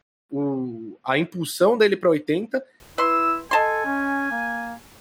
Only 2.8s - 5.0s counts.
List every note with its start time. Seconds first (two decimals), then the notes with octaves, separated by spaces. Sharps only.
2.98 E4 B4 C6 E6
3.51 A4 D#5 G#5 A5 C6
3.85 C#4
4.31 A#3